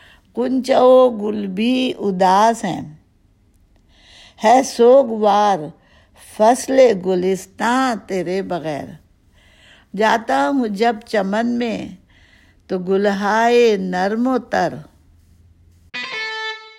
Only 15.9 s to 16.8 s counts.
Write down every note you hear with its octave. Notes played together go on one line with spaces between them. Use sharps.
B3
C5
A4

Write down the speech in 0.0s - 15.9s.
کنچو گل بھی اداس ہیں۔ ہے سوگوار فصل گلستان تیرے بغیر۔ جاتا ہوں جب چمن میں تو گلہائے نرم و تر۔